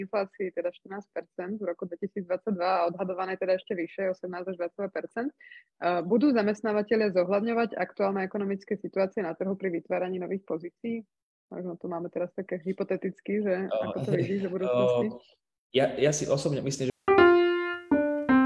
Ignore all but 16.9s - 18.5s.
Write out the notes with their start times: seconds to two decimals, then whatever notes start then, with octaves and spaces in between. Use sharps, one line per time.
17.08 G4
17.18 F4
17.91 D4
18.29 C4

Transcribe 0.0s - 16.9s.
inflácii teda 14% v roku 2022 a odhadované teda ešte vyššie 18 až 22%. Budú zamestnávateľe zohľadňovať aktuálne ekonomické situácie na trhu pri vytváraní nových pozícií? Možno tu máme teraz také hypoteticky, že ako to vidíš v budúcnosti? Ja, ja si osobne myslím,